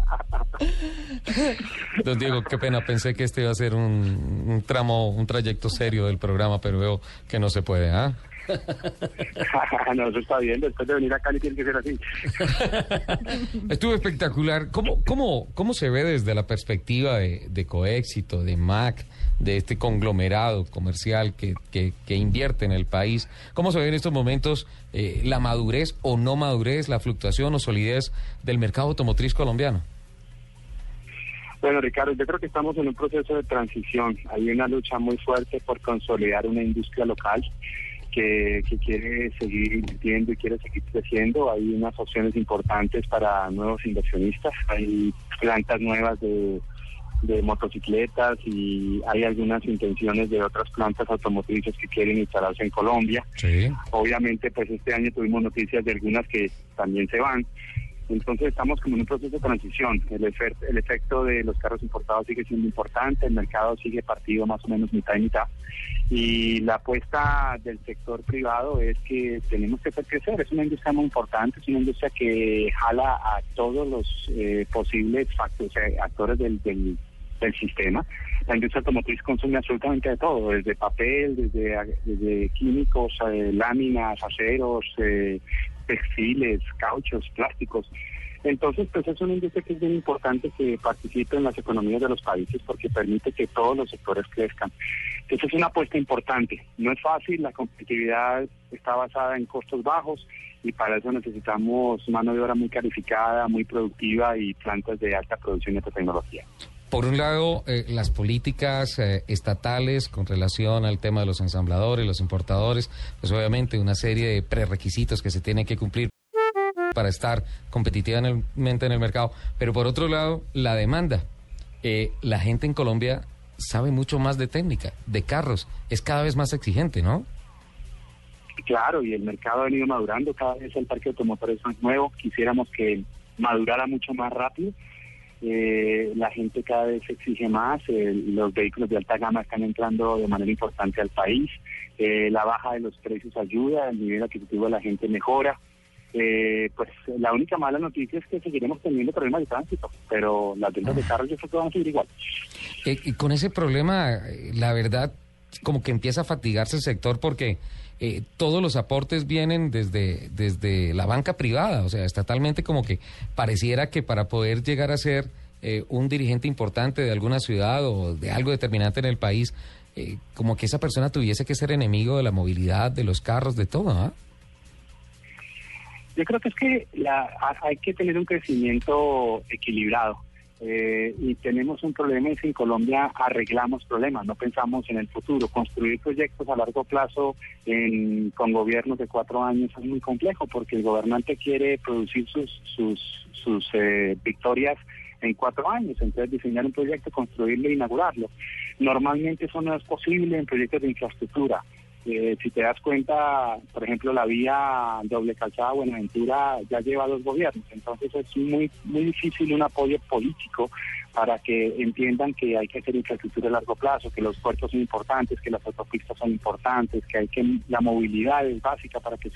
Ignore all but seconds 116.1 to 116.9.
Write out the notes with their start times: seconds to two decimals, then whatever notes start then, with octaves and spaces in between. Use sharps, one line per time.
116.34 A4
116.55 G4
116.76 F4